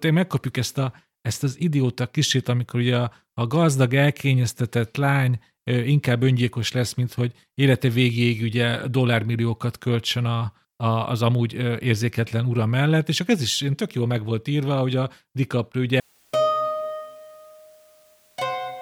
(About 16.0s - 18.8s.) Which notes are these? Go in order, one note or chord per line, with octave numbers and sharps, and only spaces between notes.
D#5
C5 F#5